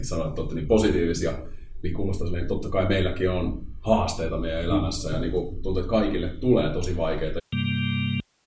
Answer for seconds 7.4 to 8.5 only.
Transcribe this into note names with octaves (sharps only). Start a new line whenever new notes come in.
G2 C3 G3 A#3